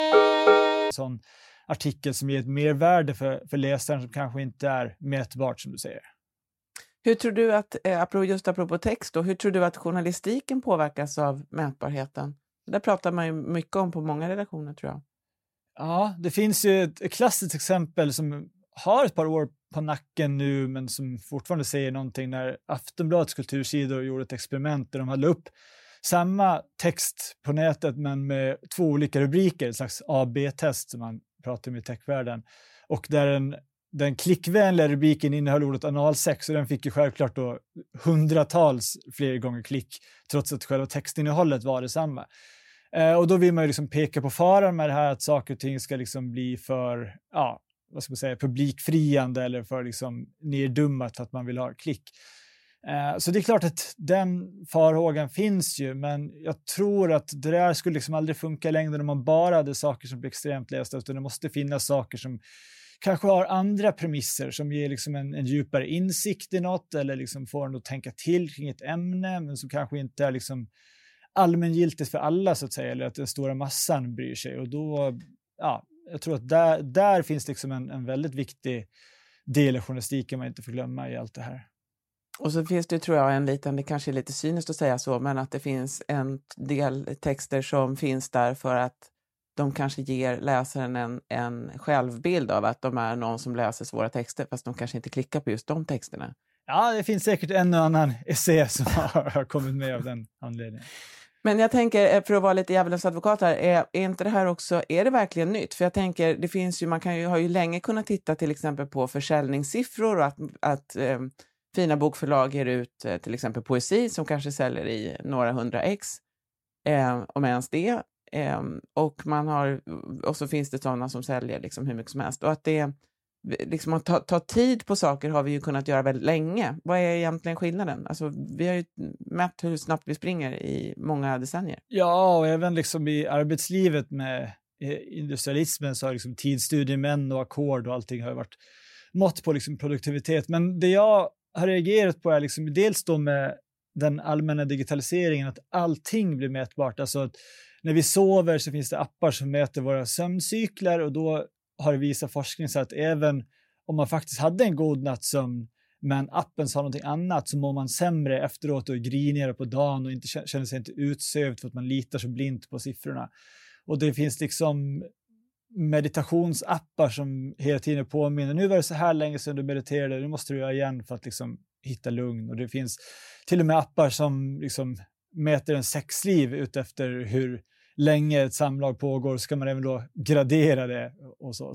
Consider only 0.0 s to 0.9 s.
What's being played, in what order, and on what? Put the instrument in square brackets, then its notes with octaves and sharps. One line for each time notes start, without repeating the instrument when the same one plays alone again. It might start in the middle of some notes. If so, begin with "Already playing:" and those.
Already playing: [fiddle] D#4
[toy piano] G#4 B4 G5
G#4 B4 G5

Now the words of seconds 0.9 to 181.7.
sån artikel som ger ett mervärde för, för läsaren som kanske inte är mätbart, som du säger. Hur tror du att, eh, just apropå text, då, hur tror du att journalistiken påverkas av mätbarheten? Det pratar man ju mycket om på många redaktioner tror jag. Ja, det finns ju ett klassiskt exempel som har ett par år på nacken nu, men som fortfarande säger någonting när Aftonbladets kultursidor gjorde ett experiment där de hade upp samma text på nätet men med två olika rubriker, ett slags AB-test som man pratar om i techvärlden. Och där den, den klickvänliga rubriken innehöll ordet analsex och den fick ju självklart då hundratals fler gånger klick trots att själva textinnehållet var detsamma. Eh, och då vill man ju liksom peka på faran med det här att saker och ting ska liksom bli för, ja, vad ska man säga, publikfriande eller för liksom neddummat för att man vill ha klick. Eh, så det är klart att den farhågan finns ju, men jag tror att det där skulle liksom aldrig funka i längden om man bara hade saker som blir extremt lästa, utan det måste finnas saker som kanske har andra premisser som ger liksom en, en djupare insikt i något eller liksom får en att tänka till kring ett ämne, men som kanske inte är liksom allmängiltigt för alla så att säga, eller att den stora massan bryr sig. Och då, ja, jag tror att där, där finns liksom en, en väldigt viktig del av journalistiken man inte får glömma i allt det här. Och så finns det, tror jag, en liten, det kanske är lite cyniskt att säga så, men att det finns en del texter som finns där för att de kanske ger läsaren en, en självbild av att de är någon som läser svåra texter, fast de kanske inte klickar på just de texterna. Ja, det finns säkert en och annan essä som har kommit med av den anledningen. Men jag tänker, eh, för att vara lite djävulens advokat här, är, är, inte det här också, är det verkligen nytt? För jag tänker, det finns ju, man kan ju, har ju länge kunnat titta till exempel på försäljningssiffror och att, att eh, fina bokförlag ger ut eh, till exempel poesi som kanske säljer i några hundra ex, eh, om ens det. Eh, och, man har, och så finns det sådana som säljer liksom hur mycket som helst. Och att det liksom att ta, ta, tid på saker har vi ju kunnat göra väldigt länge. Vad är egentligen skillnaden? Alltså, vi har ju mätt hur snabbt vi springer i många decennier. Ja, och även liksom i arbetslivet med eh, industrialismen så har liksom tidsstudiemän och ackord och allting har varit mått på liksom produktivitet. Men det jag har reagerat på är liksom dels då med den allmänna digitaliseringen, att allting blir mätbart. Alltså att när vi sover så finns det appar som mäter våra sömncykler och då har det visat forskning så att även om man faktiskt hade en god nattsömn men appen sa någonting annat så mår man sämre efteråt och är grinigare på dagen och inte känner sig inte utsövd för att man litar så blint på siffrorna. Och det finns liksom meditationsappar som hela tiden påminner, nu var det så här länge sedan du mediterade, nu måste du göra igen för att liksom hitta lugn. Och det finns till och med appar som liksom mäter en sexliv utefter hur länge ett samlag pågår ska man även då gradera det och så.